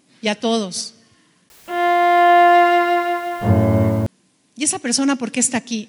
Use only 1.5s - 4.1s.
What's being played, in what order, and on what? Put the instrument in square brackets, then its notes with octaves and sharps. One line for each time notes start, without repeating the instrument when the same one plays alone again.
[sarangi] F4
[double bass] F#2 A2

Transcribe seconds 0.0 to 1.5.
y a todos.